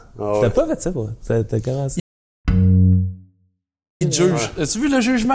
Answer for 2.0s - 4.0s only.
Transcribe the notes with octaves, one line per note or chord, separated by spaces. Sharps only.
F#2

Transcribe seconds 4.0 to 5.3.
Il te juge. As-tu vu le jugement?